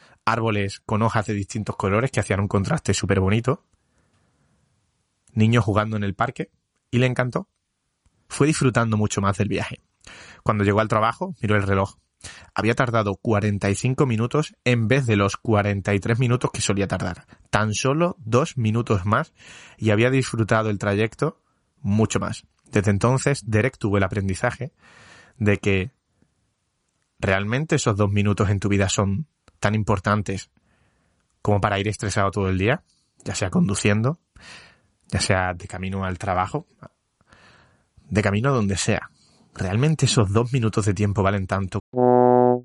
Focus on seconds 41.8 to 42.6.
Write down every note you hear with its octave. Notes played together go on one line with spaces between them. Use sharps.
B2